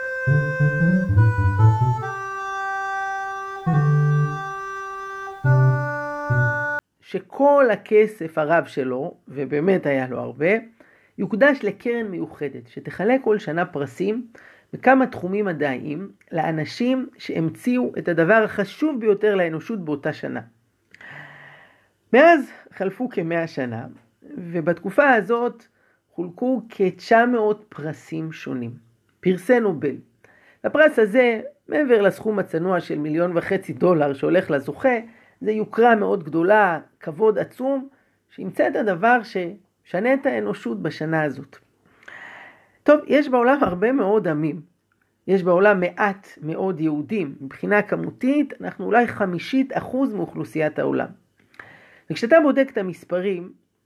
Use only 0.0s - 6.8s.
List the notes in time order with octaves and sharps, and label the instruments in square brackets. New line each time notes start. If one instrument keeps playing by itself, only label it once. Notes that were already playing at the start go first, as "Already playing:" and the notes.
Already playing: [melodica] C5
[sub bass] C3
D3
D3
E3
F#3
G2
[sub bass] A2 [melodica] B4
[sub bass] G2
[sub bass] A2 [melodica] A4
[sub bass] B2
[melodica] G4
[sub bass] E3 [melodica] F#4
[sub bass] D3 [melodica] G4
[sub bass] C3 [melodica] D4
[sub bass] B2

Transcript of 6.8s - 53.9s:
שכל הכסף הרב שלו, ובאמת היה לו הרבה, יוקדש לקרן מיוחדת, שתחלק כל שנה פרסים בכמה תחומים מדעיים לאנשים שהמציאו את הדבר החשוב ביותר לאנושות באותה שנה. מאז חלפו כמאה שנה, ובתקופה הזאת חולקו כ-900 פרסים שונים. פרסי נובל. לפרס הזה, מעבר לסכום הצנוע של מיליון וחצי דולר שהולך לזוכה, זה יוקרה מאוד גדולה, כבוד עצום, שימצא את הדבר ששנה את האנושות בשנה הזאת. טוב, יש בעולם הרבה מאוד עמים. יש בעולם מעט מאוד יהודים. מבחינה כמותית, אנחנו אולי חמישית אחוז מאוכלוסיית העולם. וכשאתה בודק את המספרים,